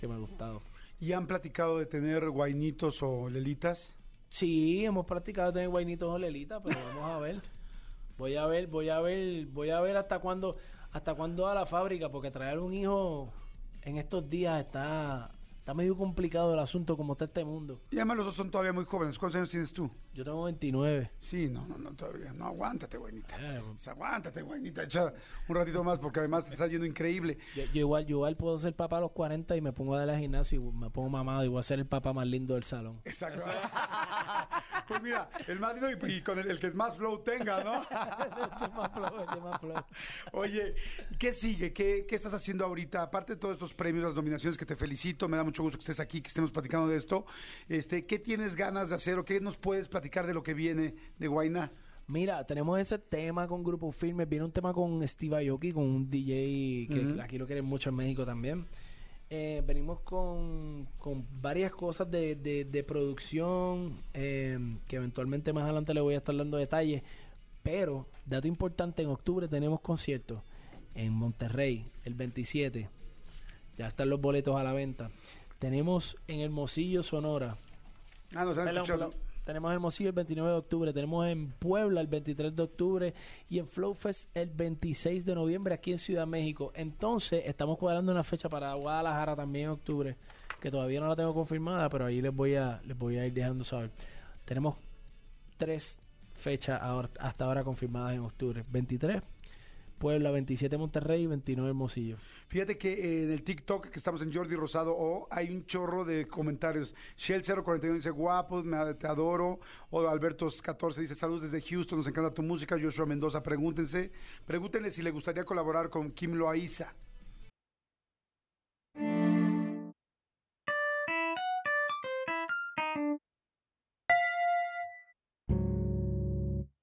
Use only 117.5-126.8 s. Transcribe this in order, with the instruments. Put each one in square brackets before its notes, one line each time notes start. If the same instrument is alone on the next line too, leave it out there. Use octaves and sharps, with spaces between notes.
[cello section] F3 A3 D4
[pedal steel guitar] D5
E4
F#5
D5
D6
C5
E4
F6
D#4
D4
[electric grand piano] F5 B6
[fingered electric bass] C#2 G#2 F#3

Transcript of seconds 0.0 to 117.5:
que me ha gustado. ¿Y han platicado de tener guainitos o lelitas? Sí, hemos practicado tener guainitos o lelitas, pero vamos a ver. Voy a ver, voy a ver, voy a ver hasta cuándo, hasta cuándo a la fábrica, porque traer un hijo en estos días está, está medio complicado el asunto como está este mundo. Y además los dos son todavía muy jóvenes. ¿Cuántos años tienes tú? Yo tengo 29. Sí, no, no, no, todavía. No, aguántate, guainita. Eh, Pues aguántate, guainita. Echa un ratito más porque además te está yendo increíble. Yo, yo igual, yo igual puedo ser papá a los 40 y me pongo a dar al gimnasio y me pongo mamado y voy a ser el papá más lindo del salón. Exacto. pues mira, el más lindo y, y con el, el que más flow tenga, ¿no? El más flow, el más flow. Oye, ¿qué sigue? ¿Qué, ¿Qué estás haciendo ahorita? Aparte de todos estos premios, las nominaciones que te felicito, me da mucho gusto que estés aquí, que estemos platicando de esto. Este, ¿Qué tienes ganas de hacer o qué nos puedes platicar de lo que viene de Guainá? Mira, tenemos ese tema con Grupo Firme. Viene un tema con Steve Aoki, con un DJ que aquí lo quieren mucho en México también. Eh, venimos con, con varias cosas de, de- de producción eh, que eventualmente más adelante le voy a estar dando detalles. Pero, dato importante, en octubre tenemos conciertos en Monterrey, el 27. Ya están los boletos a la venta. Tenemos en Hermosillo, Sonora, Ah, han Perdón, escuchado. perdón. Tenemos Hermosillo el 29 de octubre, tenemos en Puebla el 23 de octubre y en Flowfest el 26 de noviembre aquí en Ciudad México. Entonces, estamos cuadrando una fecha para Guadalajara también en octubre, que todavía no la tengo confirmada, pero ahí les voy a, les voy a ir dejando saber. Tenemos tres fechas ahora- hasta ahora confirmadas en octubre. 23 Puebla, 27 Monterrey y 29 Hermosillo. Fíjate que eh, en el TikTok, que estamos en Jordi Rosado O, hay un chorro de comentarios. Shell041 dice, guapos, me, te adoro. O Albertos14 dice, saludos desde Houston, nos encanta tu música. Joshua Mendoza, pregúntense, pregúntenle si le gustaría colaborar con Kim Loaiza.